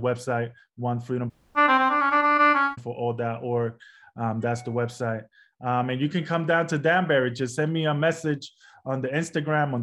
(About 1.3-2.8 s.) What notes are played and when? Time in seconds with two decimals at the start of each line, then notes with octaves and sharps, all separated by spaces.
1.57 D4
1.68 C4
1.78 C4
1.90 D4
2.00 C#4
2.12 D4
2.22 D4
2.38 D4
2.55 C#4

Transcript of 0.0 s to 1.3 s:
website, One Freedom